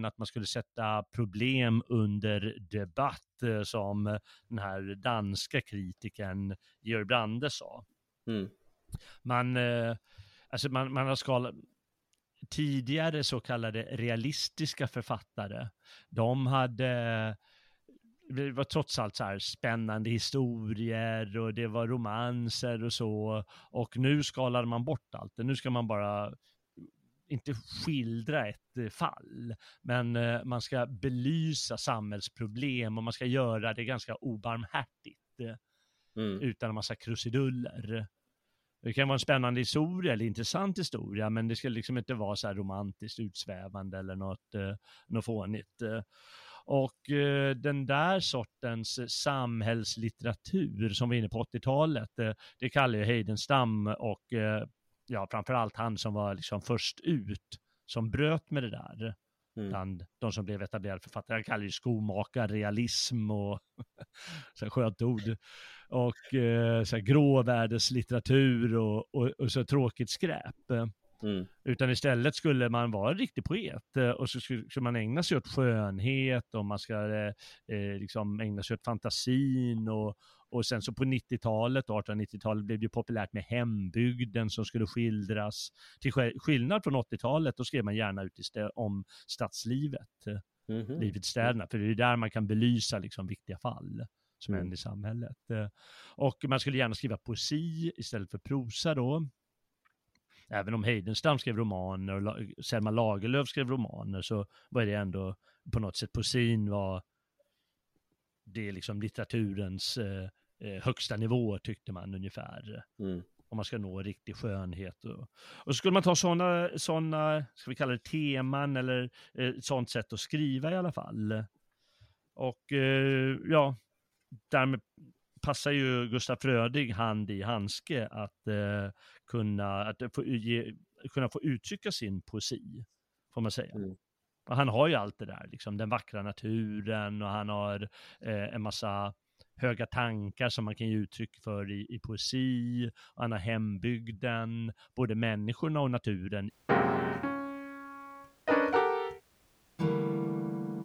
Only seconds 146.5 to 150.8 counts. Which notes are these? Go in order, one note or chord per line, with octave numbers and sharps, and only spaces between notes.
A#1 F#2 C3 G#3 A#3
C#4
C#4 D4 A#4 B4 D#5
G4 A4 A#4 F#5
D3 E3 G3 A3 A#3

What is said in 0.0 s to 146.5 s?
att man skulle sätta problem under debatt, eh, som den här danska kritikern Georg Brande sa. Mm. Man, eh, alltså man, man har skalat, tidigare så kallade realistiska författare, de hade det var trots allt så här spännande historier och det var romanser och så. Och nu skalade man bort allt det. Nu ska man bara inte skildra ett eh, fall, men eh, man ska belysa samhällsproblem och man ska göra det ganska obarmhärtigt eh, Mm. utan en massa krusiduller. Det kan vara en spännande historia eller intressant historia, men det ska liksom inte vara så här romantiskt utsvävande eller något, eh, något fånigt. Eh, och eh, den där sortens samhällslitteratur som vi är inne på 80-talet, eh, det kallar ju Heidenstam och eh, ja, framförallt han som var liksom först ut, som bröt med det där Mm. bland de som blev etablerade författare. Han kallar ju skomakar realism och så här skönt ord. Och eh, så här gråvärdeslitteratur och, och, och så tråkigt skräp. Mm. Utan istället skulle man vara en riktig poet eh, och så skulle, skulle man ägna sig åt skönhet och man ska eh, eh, liksom ägna sig åt fantasin och, och sen så på 90-talet, 1890-talet blev det populärt med hembygden som skulle skildras. Till sk- skillnad från 80-talet, då skrev man gärna ut om stadslivet, eh, Mhm. livet i städerna, för det är där man kan belysa liksom viktiga fall som Mm. händer i samhället. Och man skulle gärna skriva poesi istället för prosa då. Även om Heidenstam skrev romaner och Selma Lagerlöf skrev romaner så var det ändå på något sätt poesin var det är liksom litteraturens eh, eh, högsta nivå tyckte man ungefär. Mm. Om man ska nå riktig skönhet. Och, och så skulle man ta sådana, såna, ska vi kalla det teman eller eh, ett sådant sätt att skriva i alla fall. Och eh, ja, därmed passar ju Gustaf Fröding hand i handske att eh, kunna, att få, ge, kunna få uttrycka sin poesi, får man säga. Mm. Han har ju allt det där, liksom den vackra naturen och han har eh, en massa höga tankar som man kan ge uttryck för i, i poesi. Och han har hembygden, både människorna och naturen